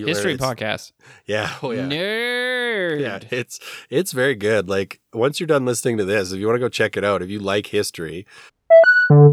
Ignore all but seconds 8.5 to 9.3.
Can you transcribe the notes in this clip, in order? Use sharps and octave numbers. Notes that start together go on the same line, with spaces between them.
E5
F#6
D3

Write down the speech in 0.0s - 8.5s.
Oh, history podcast. Yeah. Oh yeah. Nerd. Yeah, it's it's very good. Like once you're done listening to this, if you want to go check it out, if you like history,